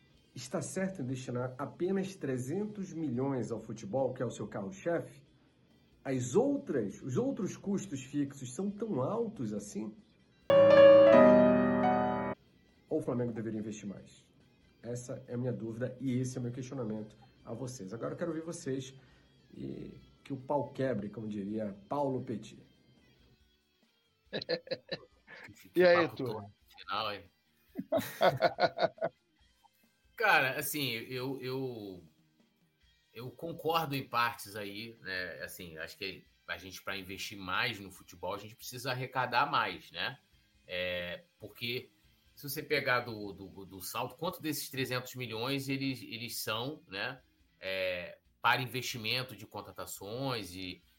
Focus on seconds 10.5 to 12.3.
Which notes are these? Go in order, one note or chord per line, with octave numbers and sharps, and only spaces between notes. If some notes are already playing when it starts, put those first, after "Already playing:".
Already playing: A1 G#2 E3 G3 C#5 D5
D5
C#5
E5
E2 B2 G3 D#5
F#5